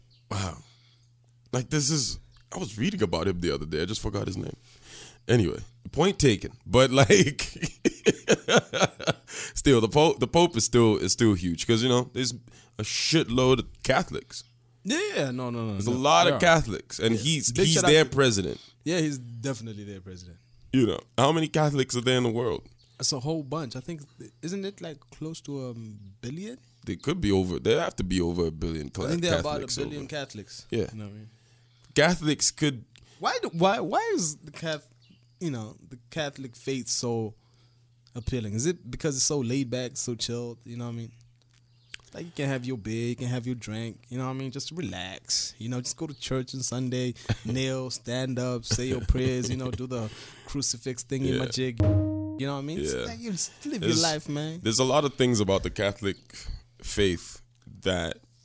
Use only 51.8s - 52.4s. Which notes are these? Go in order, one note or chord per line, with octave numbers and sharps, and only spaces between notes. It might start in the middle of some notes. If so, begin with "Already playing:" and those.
Already playing: G2 D#4